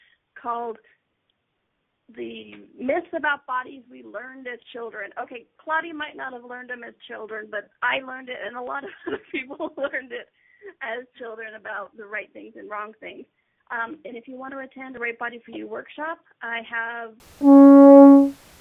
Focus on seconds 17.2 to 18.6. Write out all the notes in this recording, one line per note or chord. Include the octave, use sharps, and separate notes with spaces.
C#4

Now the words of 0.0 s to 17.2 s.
called "The Myths About Bodies We Learned as Children." Okay, Claudia might not have learned them as children, but I learned it, and a lot of other people learned it as children about the right things and wrong things. Um, and if you want to attend a Right Body for You workshop, I have